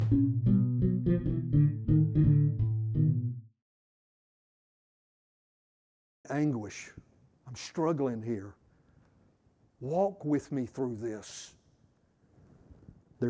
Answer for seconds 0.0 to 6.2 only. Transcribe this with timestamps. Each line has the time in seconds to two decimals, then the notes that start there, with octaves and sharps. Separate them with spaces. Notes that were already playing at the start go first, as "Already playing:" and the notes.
Already playing: A2
0.11 B2 C#4
0.46 B2 G3
0.82 B2 F#3
1.06 F3
1.17 B2
1.26 D#3
1.29 E3
1.53 A2 D3
1.88 A2 D#3
2.15 D#3
2.24 A2 D3
2.59 A2
2.94 B2 D#3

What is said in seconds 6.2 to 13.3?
anguish. I'm struggling here. Walk with me through this. They're